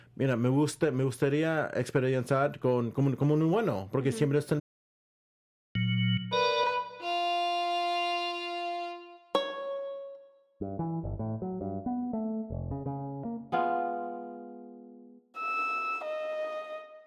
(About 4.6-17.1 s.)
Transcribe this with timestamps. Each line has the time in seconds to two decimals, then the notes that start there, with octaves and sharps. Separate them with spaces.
5.75 A#2 F#3
6.33 A#4 B4 D5
7.01 F4 F5
9.35 C#5
10.61 G2
10.79 E3
11.04 G1
11.19 A2
11.42 F#3
11.61 G2
11.86 B3
12.13 A3
12.50 F1
12.71 C#3
12.86 C#3
13.25 A#3
13.52 G#3 B3 F4
15.38 E6
16.05 D#5